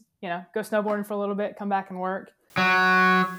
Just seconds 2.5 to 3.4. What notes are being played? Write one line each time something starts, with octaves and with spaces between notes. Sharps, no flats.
F#3